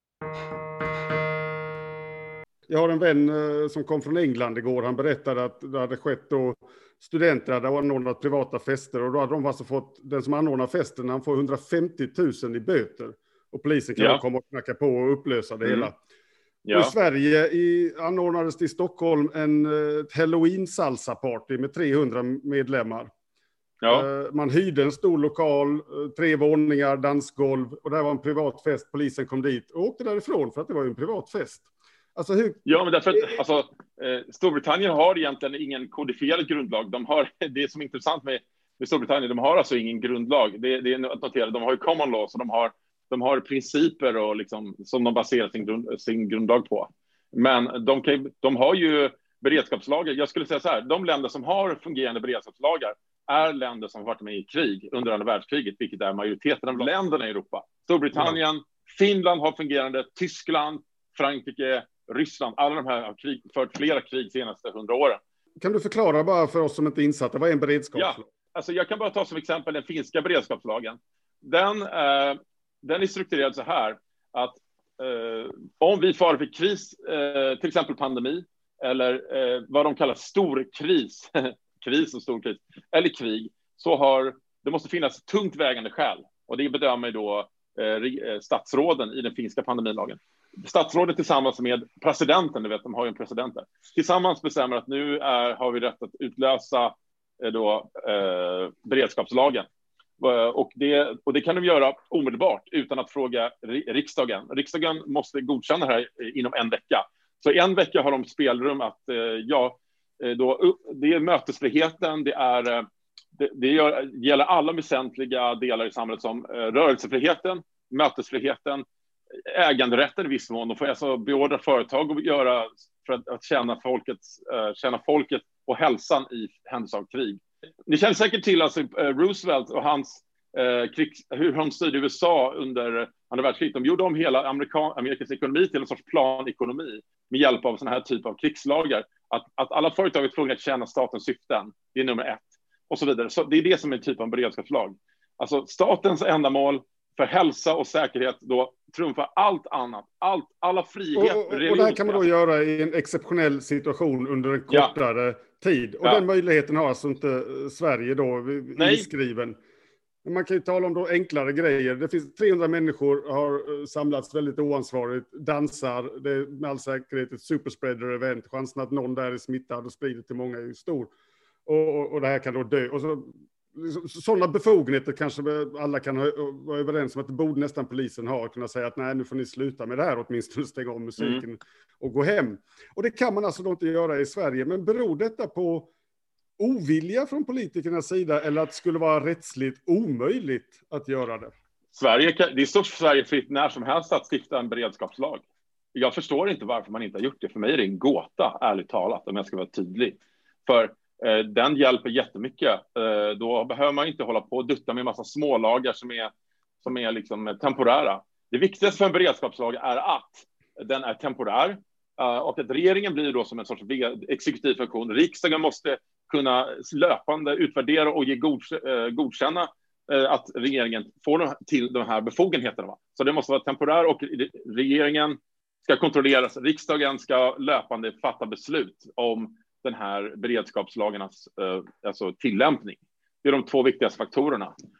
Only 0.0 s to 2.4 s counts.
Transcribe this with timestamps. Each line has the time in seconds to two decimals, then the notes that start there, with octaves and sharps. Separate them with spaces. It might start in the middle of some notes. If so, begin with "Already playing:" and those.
0.21 D#3
0.51 D#3
0.80 D#3
1.10 D#3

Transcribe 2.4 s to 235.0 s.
Jag har en vän eh, som kom från England igår. Han berättade att det hade skett då studenter hade anordnat privata fester och då hade de alltså fått, den som anordnar festen, han får 150 000 i böter. Och polisen kan ja. komma och knacka på och upplösa det mm. hela. Ja. Och I Sverige i, anordnades det i Stockholm en eh, halloween-salsa-party med 300 medlemmar. Ja. Eh, man hyrde en stor lokal, eh, tre våningar, dansgolv och det var en privat fest. Polisen kom dit och åkte därifrån för att det var en privat fest. Alltså hur... Ja, men därför att alltså, Storbritannien har egentligen ingen kodifierad grundlag. De har, det som är intressant med, med Storbritannien, de har alltså ingen grundlag. Det, det är att notera, de har ju common law, så de har, de har principer och liksom, som de baserar sin, grund, sin grundlag på. Men de, kan, de har ju beredskapslagar. Jag skulle säga så här, de länder som har fungerande beredskapslagar, är länder som varit med i krig under andra världskriget, vilket är majoriteten av länderna i Europa. Storbritannien, mm. Finland har fungerande, Tyskland, Frankrike, Ryssland. Alla de här har krig, fört flera krig de senaste hundra åren. Kan du förklara bara för oss som inte är insatta, vad är en beredskapslag? Ja, alltså jag kan bara ta som exempel den finska beredskapslagen. Den, eh, den är strukturerad så här att eh, om vi far för kris, eh, till exempel pandemi, eller eh, vad de kallar stor kris, kris och stor kris, eller krig, så har det måste finnas tungt vägande skäl. Och det bedömer då eh, eh, statsråden i den finska pandemilagen. Statsrådet tillsammans med presidenten, du vet, de har ju en president där, tillsammans bestämmer att nu är, har vi rätt att utlösa eh, då, eh, beredskapslagen. Eh, och det, och det kan de göra omedelbart utan att fråga riksdagen. Riksdagen måste godkänna det här inom en vecka. Så en vecka har de spelrum att eh, ja, eh, då, det är mötesfriheten, det, är, det, det gäller alla väsentliga delar i samhället som rörelsefriheten, mötesfriheten, äganderätten i viss mån. De får alltså beordra företag att göra för att, att tjäna, folkets, tjäna folket och hälsan i händelse av krig. Ni känner säkert till alltså, eh, Roosevelt och hans eh, krigs, hur han styrde USA under andra världskriget. De gjorde om hela Amerika, Amerikas ekonomi till en sorts planekonomi med hjälp av sådana här typer av krigslagar. Att, att alla företag är tvungna att tjäna statens syften, det är nummer ett. Och så vidare. Så det är det som är en typ av beredskapslag. Alltså statens ändamål för hälsa och säkerhet då trumfar allt annat. Allt, alla friheter. Och, och, och det här kan man då göra i en exceptionell situation under en kortare ja. tid. Och ja. den möjligheten har alltså inte Sverige då inskriven. Men man kan ju tala om då enklare grejer. Det finns 300 människor har eh, samlats väldigt oansvarigt, dansar. Det är med all säkerhet ett superspreader-event. Chansen att någon där är smittad och sprider till många är stor. Och, och, och det här kan då dö. Och så, sådana befogenheter kanske alla kan vara överens om att det borde nästan polisen ha. Kunna säga att nej, nu får ni sluta med det här, åtminstone stänga av musiken mm. och gå hem. Och det kan man alltså då inte göra i Sverige. Men beror detta på ovilja från politikernas sida eller att det skulle vara rättsligt omöjligt att göra det? Sverige, det står Sverige fritt när som helst att stifta en beredskapslag. Jag förstår inte varför man inte har gjort det. För mig är det en gåta, ärligt talat, om jag ska vara tydlig. För Eh, den hjälper jättemycket. Eh, då behöver man inte hålla på och dutta med en massa smålagar som är, som är liksom temporära. Det viktigaste för en beredskapslag är att den är temporär eh, och att regeringen blir då som en sorts exekutiv funktion. Riksdagen måste kunna löpande utvärdera och ge godkänna att regeringen får till de här befogenheterna. Så det måste vara temporär och regeringen ska kontrolleras. Riksdagen ska löpande fatta beslut om den här beredskapslagarnas eh, alltså tillämpning. Det är de två viktigaste faktorerna.